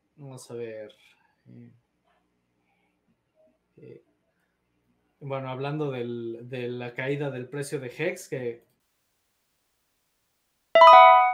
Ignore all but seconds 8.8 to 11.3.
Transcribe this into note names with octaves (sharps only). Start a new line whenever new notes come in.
E5
B5
D#6
F#5